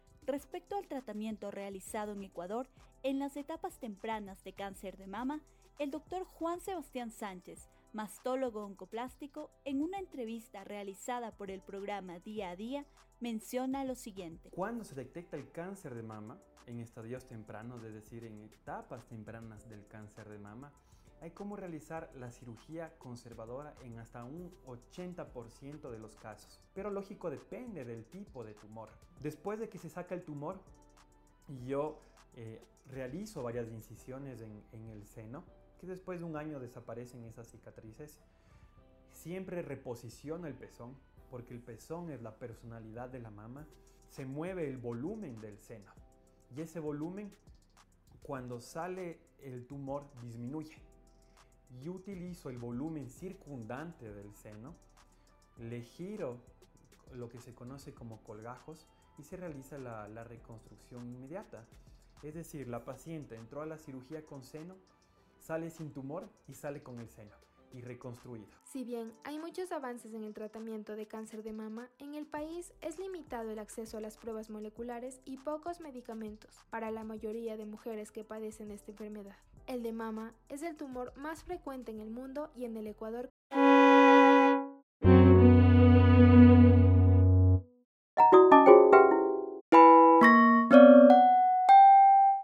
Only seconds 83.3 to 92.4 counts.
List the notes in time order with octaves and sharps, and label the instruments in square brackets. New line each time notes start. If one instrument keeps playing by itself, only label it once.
[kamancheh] C#4 B4
[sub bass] F#2 [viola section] F#3 C4
[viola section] B3
[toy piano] D#5 F#5 A#5
E4 F#4 D5 D#6
C#4 D#5 G#5 A5 D6 D#6
F4 F#4 G#4 C5 C#5 G5
G4 B4 E5 F#5 G5 C6
E4
[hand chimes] E4 B4 G#5 B5
A#3 C#6 A#6
B3 C4 C#5 D5
F#5
G5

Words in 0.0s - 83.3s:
Respecto al tratamiento realizado en Ecuador en las etapas tempranas de cáncer de mama, el doctor Juan Sebastián Sánchez, mastólogo oncoplástico, en una entrevista realizada por el programa Día a Día, menciona lo siguiente. Cuando se detecta el cáncer de mama en estadios tempranos, es decir, en etapas tempranas del cáncer de mama, hay cómo realizar la cirugía conservadora en hasta un 80% de los casos. Pero lógico depende del tipo de tumor. Después de que se saca el tumor, yo eh, realizo varias incisiones en, en el seno, que después de un año desaparecen esas cicatrices. Siempre reposiciono el pezón, porque el pezón es la personalidad de la mama. Se mueve el volumen del seno. Y ese volumen, cuando sale el tumor, disminuye y utilizo el volumen circundante del seno, le giro lo que se conoce como colgajos y se realiza la, reconstrucción inmediata. Es decir, la paciente entró a la cirugía con seno, sale sin tumor y sale con el seno y reconstruida. Si bien hay muchos avances en el tratamiento de cáncer de mama, en el país es limitado el acceso a las pruebas moleculares y pocos medicamentos para la mayoría de mujeres que padecen esta enfermedad. El de mama es el tumor más frecuente en el mundo y en el Ecuador